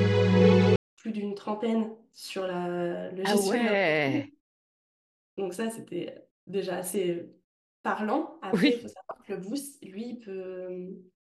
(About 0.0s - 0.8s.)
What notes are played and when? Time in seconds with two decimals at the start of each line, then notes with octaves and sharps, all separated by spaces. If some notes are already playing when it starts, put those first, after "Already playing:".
Already playing: G#2 F#3 G#4 B4
0.35 F#4 A4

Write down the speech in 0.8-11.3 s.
plus d'une trentaine sur la, le ah ouais. Donc ça, c'était déjà assez parlant. Après, il faut savoir que le boost, lui, il peut,